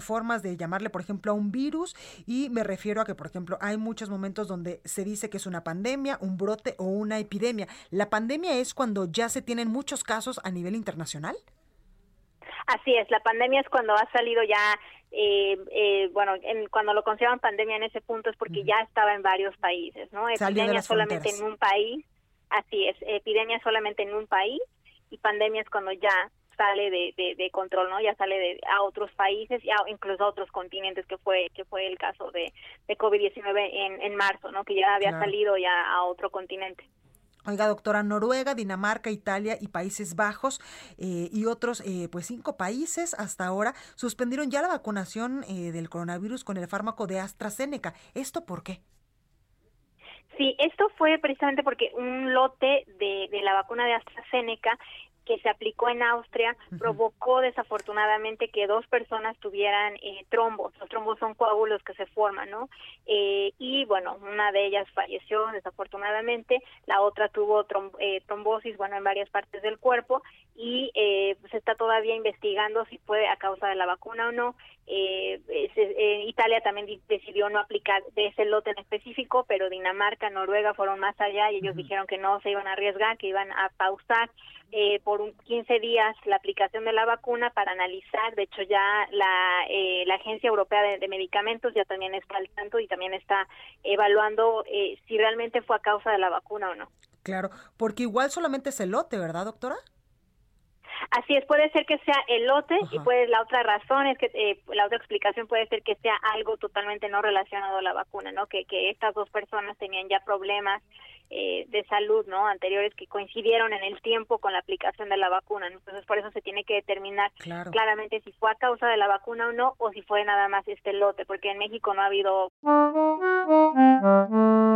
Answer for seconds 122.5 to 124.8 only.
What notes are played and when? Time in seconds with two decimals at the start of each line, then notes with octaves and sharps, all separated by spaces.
122.66 D4
122.93 D#4
123.20 F#4
123.47 D#4
123.74 C4
124.00 G3
124.28 A3